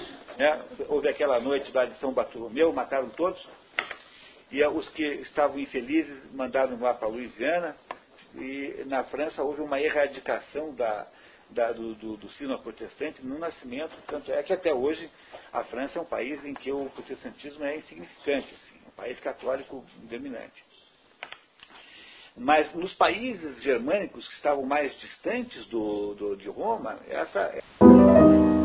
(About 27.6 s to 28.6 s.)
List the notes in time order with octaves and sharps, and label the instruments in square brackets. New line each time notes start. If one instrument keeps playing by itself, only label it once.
[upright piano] E2 B2 G3 B3 B4
C5
D5
E5
D#2 D#3 G3 D#5